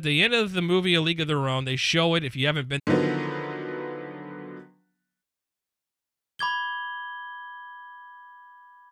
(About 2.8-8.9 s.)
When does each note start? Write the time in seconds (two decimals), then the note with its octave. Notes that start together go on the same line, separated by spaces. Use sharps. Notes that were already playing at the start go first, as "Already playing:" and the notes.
2.87 D3 D#3 F3 F#3 B3
6.39 B5 D6 G#6 G7